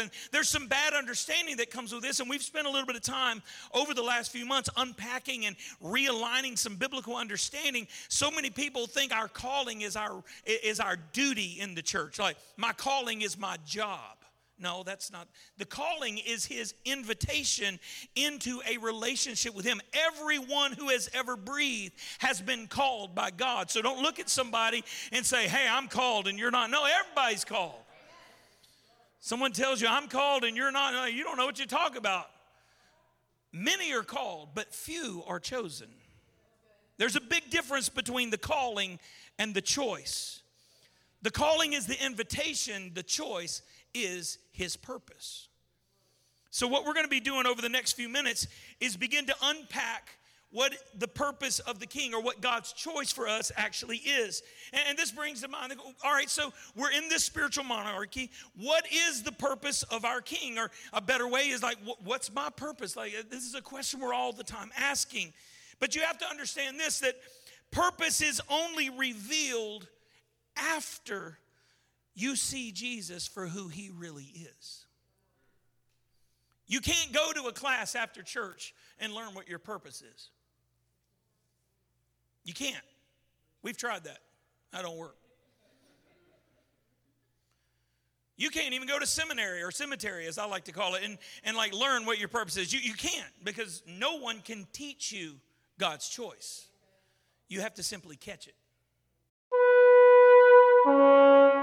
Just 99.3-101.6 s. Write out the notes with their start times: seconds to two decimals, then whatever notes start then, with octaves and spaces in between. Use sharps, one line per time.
99.54 B4
100.86 C#4